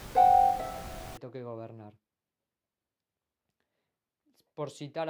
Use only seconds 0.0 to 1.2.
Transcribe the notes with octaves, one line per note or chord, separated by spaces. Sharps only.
C5 F#5 G5
E5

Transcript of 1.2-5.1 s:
toque gobernar por citar